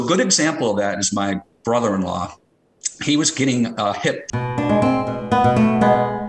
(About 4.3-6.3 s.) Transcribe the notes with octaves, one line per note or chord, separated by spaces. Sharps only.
B2
D4
G#3
C4
B2
B3
B2
A3
G#3 B3